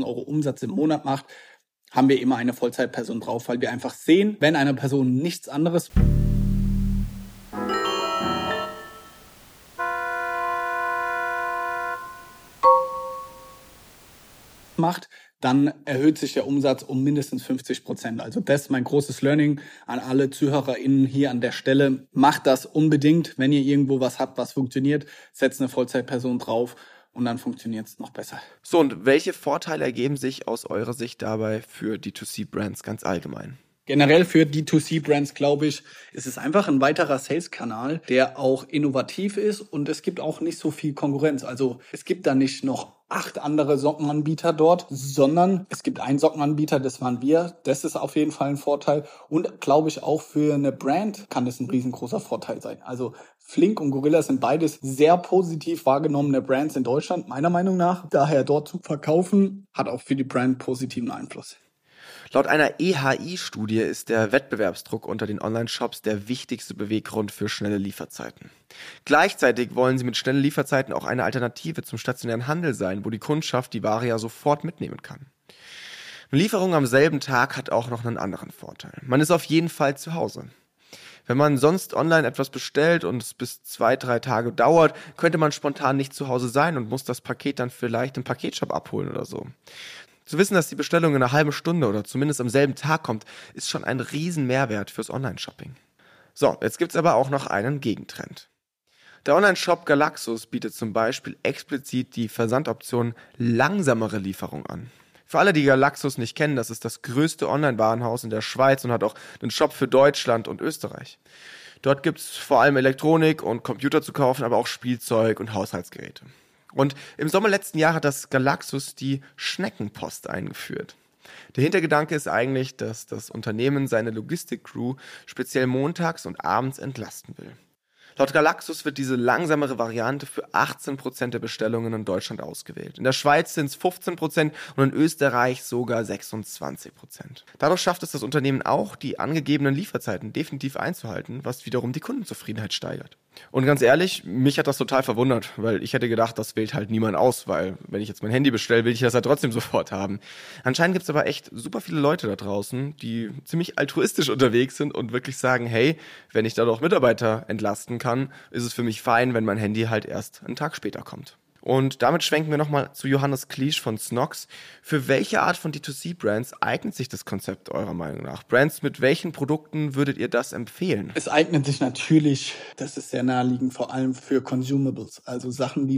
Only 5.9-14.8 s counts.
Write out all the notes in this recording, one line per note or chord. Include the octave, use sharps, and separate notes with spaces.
D1 G3
G#2 B3 E4 F#4 G#4
G4 A4 B4 E6 A#6
F#3 G3 C#6 F7 G7
D#4 E5
E2 G2 A#2
F4 A4 D#5 A6
F4 B4
C5 A#5 C#6